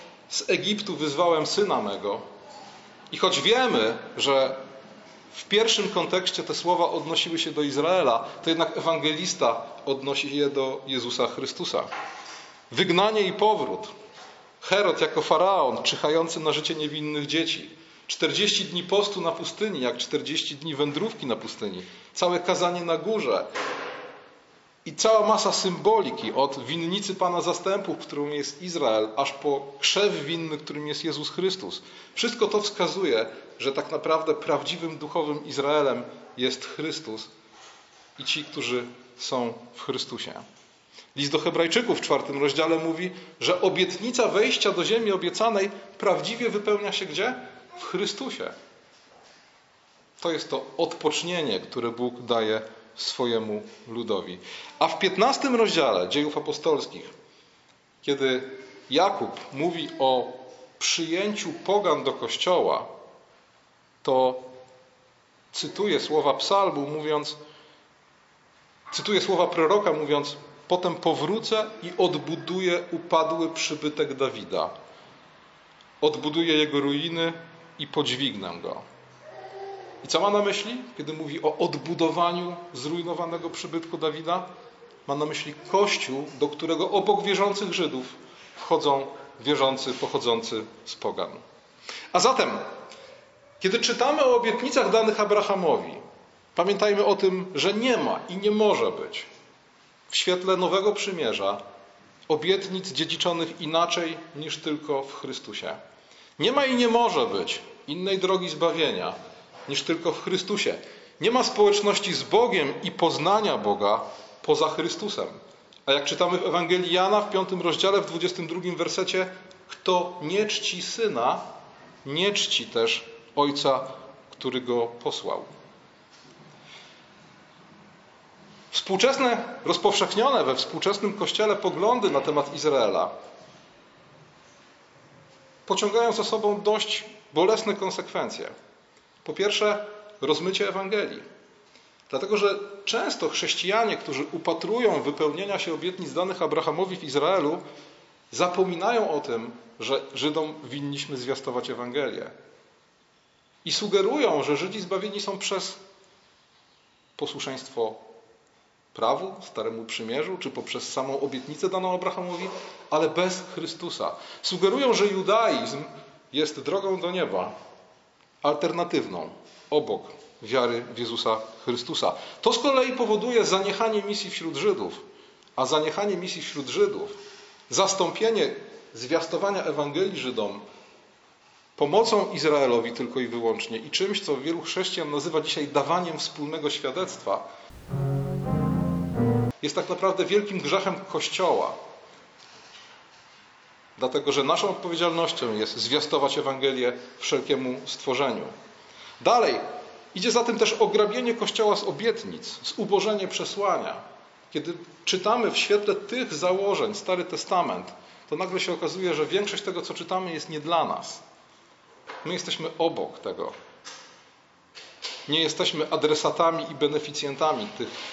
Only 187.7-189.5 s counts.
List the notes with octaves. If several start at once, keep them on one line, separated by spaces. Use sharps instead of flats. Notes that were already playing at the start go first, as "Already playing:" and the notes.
C#3 F#3
F1 F2 D3 D#3 G#3 C4
A#2 D3 G3 A#3 B3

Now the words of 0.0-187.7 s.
z Egiptu wyzwałem syna mego. I choć wiemy, że w pierwszym kontekście te słowa odnosiły się do Izraela, to jednak ewangelista odnosi je do Jezusa Chrystusa. Wygnanie i powrót. Herod jako faraon, czyhający na życie niewinnych dzieci. 40 dni postu na pustyni, jak 40 dni wędrówki na pustyni. Całe kazanie na górze. I cała masa symboliki od winnicy Pana Zastępów, którą jest Izrael, aż po krzew winny, którym jest Jezus Chrystus. Wszystko to wskazuje, że tak naprawdę prawdziwym duchowym Izraelem jest Chrystus i ci, którzy są w Chrystusie. List do Hebrajczyków w czwartym rozdziale mówi, że obietnica wejścia do ziemi obiecanej prawdziwie wypełnia się gdzie? W Chrystusie. To jest to odpocznienie, które Bóg daje swojemu ludowi. A w 15 rozdziale dziejów apostolskich, kiedy Jakub mówi o przyjęciu pogan do kościoła, to cytuje słowa psalmu, mówiąc, cytuje słowa proroka, mówiąc: Potem powrócę i odbuduję upadły przybytek Dawida. Odbuduję jego ruiny i podźwignę go. I co ma na myśli, kiedy mówi o odbudowaniu zrujnowanego przybytku Dawida? Ma na myśli Kościół, do którego obok wierzących Żydów wchodzą wierzący pochodzący z pogan. A zatem, kiedy czytamy o obietnicach danych Abrahamowi, pamiętajmy o tym, że nie ma i nie może być w świetle nowego przymierza obietnic dziedziczonych inaczej niż tylko w Chrystusie. Nie ma i nie może być innej drogi zbawienia niż tylko w Chrystusie. Nie ma społeczności z Bogiem i poznania Boga poza Chrystusem. A jak czytamy w Ewangelii Jana w 5 rozdziale, w 22 wersecie, kto nie czci syna, nie czci też ojca, który go posłał. Współczesne, rozpowszechnione we współczesnym kościele poglądy na temat Izraela pociągają za sobą dość bolesne konsekwencje. Po pierwsze, rozmycie Ewangelii. Dlatego, że często chrześcijanie, którzy upatrują wypełnienia się obietnic danych Abrahamowi w Izraelu, zapominają o tym, że Żydom winniśmy zwiastować Ewangelię. I sugerują, że Żydzi zbawieni są przez posłuszeństwo prawu, Staremu Przymierzu, czy poprzez samą obietnicę daną Abrahamowi, ale bez Chrystusa. Sugerują, że judaizm jest drogą do nieba, alternatywną, obok wiary w Jezusa Chrystusa. To z kolei powoduje zaniechanie misji wśród Żydów, a zaniechanie misji wśród Żydów, zastąpienie zwiastowania Ewangelii Żydom pomocą Izraelowi tylko i wyłącznie i czymś, co wielu chrześcijan nazywa dzisiaj dawaniem wspólnego świadectwa,